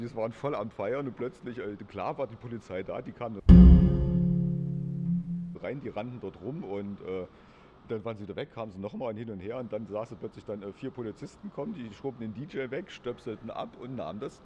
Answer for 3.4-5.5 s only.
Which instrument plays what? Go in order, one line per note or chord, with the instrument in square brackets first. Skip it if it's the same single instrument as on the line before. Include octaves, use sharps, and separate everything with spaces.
[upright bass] C#3 F3